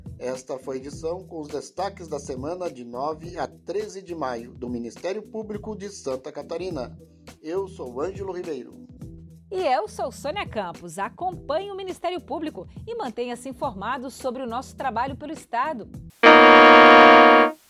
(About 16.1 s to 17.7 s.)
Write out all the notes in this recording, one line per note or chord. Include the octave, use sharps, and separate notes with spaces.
A#3 B3 D#4 F4 C#5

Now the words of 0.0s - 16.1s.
Esta foi a edição com os destaques da semana de 9 a 13 de maio do Ministério Público de Santa Catarina. Eu sou Ângelo Ribeiro. E eu sou Sônia Campos. Acompanhe o Ministério Público e mantenha-se informado sobre o nosso trabalho pelo Estado.